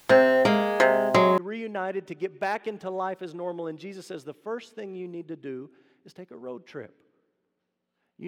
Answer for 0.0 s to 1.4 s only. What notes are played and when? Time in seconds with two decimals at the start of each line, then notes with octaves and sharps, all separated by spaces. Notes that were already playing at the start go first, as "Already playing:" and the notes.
0.09 C3 C4
0.45 G#3 A#3
0.80 C3
1.14 F#3 G#3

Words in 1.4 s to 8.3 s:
reunited, to get back into life as normal. And Jesus says the first thing you need to do is take a road trip. You